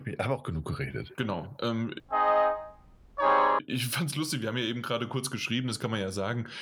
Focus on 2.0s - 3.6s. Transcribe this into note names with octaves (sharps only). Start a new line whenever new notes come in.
C4 D#4 G#4 D#5
G3 C4 D#4 G#4 C#5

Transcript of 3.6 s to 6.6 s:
ich fand es lustig, wir haben ja eben gerade kurz geschrieben, das kann man ja sagen,